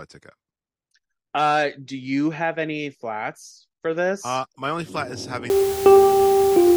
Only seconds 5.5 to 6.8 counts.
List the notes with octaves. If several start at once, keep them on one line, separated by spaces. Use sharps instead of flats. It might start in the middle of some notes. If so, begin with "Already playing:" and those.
Already playing: G4
G4
F4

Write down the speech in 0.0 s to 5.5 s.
a ticket. Uh, do you have any flats for this? Uh, my only flat is having